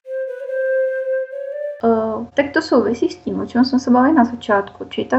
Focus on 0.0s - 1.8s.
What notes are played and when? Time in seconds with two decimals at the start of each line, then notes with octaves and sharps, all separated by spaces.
0.06 C5
0.27 B4
0.40 C#5
0.47 C5
1.31 C#5
1.52 D5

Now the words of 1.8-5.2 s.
Uh, tak to souvisí s tím, o čem jsme se bavili na začátku, či ta